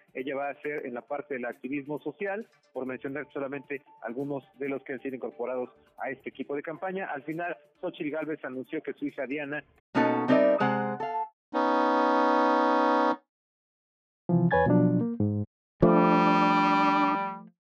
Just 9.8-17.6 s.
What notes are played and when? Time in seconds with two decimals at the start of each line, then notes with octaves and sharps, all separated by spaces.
9.95 B2 A#3 C#4 D#4 F#4 A4
10.28 G3 C4 D#4 A#4 D5 E5
10.60 C3 G#3 C5 F#5
11.00 A4 F5
11.53 B3 C#4 D#4
14.29 C3 E3 F3
14.51 E2 B4 C#5 G#5 G#6 A6
14.66 B2 F3 F#3 D4
15.01 A#3
15.20 G#2
15.82 F3 G3 A3 D4